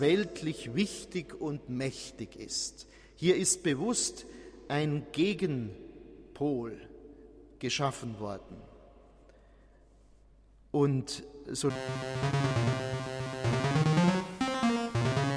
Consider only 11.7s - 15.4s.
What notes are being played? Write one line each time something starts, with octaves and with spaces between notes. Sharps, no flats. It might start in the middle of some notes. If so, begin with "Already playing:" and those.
Already playing: C3
C#3
C#3
C3
A#2
C3
A#2
C3
C#3
D#3
D#3
F3
F#3
C4
A#3
A#2
C3
C#3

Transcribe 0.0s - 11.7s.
weltlich wichtig und mächtig ist. Hier ist bewusst ein Gegen Pol geschaffen worden. Und so